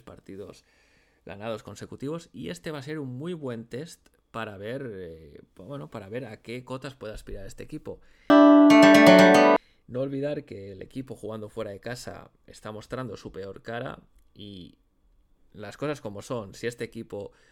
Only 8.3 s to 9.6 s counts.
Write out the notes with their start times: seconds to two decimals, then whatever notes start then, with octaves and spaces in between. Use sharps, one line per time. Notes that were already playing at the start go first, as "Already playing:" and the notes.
Already playing: D4 E4 G4
8.70 A3
8.82 G3
8.94 A3
9.06 F#3
9.19 G3
9.34 B3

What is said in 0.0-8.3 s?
partidos ganados consecutivos. Y este va a ser un muy buen test para ver, eh, bueno, para ver a qué cotas puede aspirar este equipo.